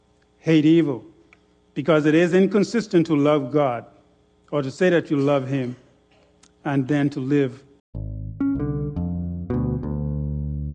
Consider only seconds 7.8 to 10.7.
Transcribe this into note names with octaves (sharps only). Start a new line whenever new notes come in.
G#1
C#4
C2 D3
F2
D2 B2
D2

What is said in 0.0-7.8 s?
hate evil, because it is inconsistent to love God or to say that you love Him and then to live